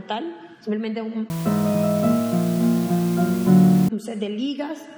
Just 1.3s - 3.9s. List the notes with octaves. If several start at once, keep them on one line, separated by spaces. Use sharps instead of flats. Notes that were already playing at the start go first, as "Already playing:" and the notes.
Already playing: E3
G#2 E5
D#5
E3
E5
A#2 E5
F3
A#2
F3
F#2 F5
D3 F#3